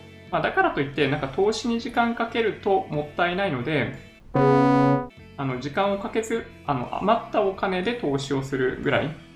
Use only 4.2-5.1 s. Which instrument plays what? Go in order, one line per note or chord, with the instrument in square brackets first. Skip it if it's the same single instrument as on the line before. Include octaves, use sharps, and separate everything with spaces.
[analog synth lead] C#3 [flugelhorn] B3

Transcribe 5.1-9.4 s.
あの時間をかけず、あの余ったお金で投資をするぐらい、ま